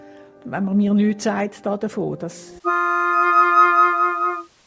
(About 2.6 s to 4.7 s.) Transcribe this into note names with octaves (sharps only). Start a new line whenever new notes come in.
F4 D#6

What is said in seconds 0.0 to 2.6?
wenn man mir nichts sagt davon. Das,